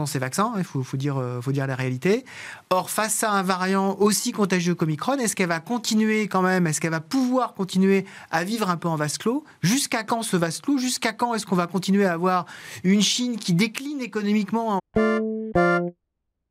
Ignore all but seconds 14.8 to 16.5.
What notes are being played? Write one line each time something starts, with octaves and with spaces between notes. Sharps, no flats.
A3 F4 D5 F5
F3 F4 D5 F5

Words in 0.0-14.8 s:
dans ses vaccins, il faut, faut, dire, euh, faut dire la réalité. Or, face à un variant aussi contagieux qu'Omicron, est-ce qu'elle va continuer quand même, est-ce qu'elle va pouvoir continuer à vivre un peu en vase clos? Jusqu'à quand ce vase clos? Jusqu'à quand est-ce qu'on va continuer à avoir une Chine qui décline économiquement hein?